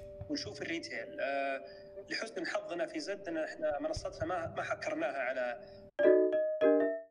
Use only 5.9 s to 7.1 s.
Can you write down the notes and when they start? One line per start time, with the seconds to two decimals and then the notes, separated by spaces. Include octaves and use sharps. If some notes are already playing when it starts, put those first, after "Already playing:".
5.99 D5
6.03 D#4 F#4 A4 D#5
6.33 D#5
6.61 D4 G4 A#4 D#5
6.80 E5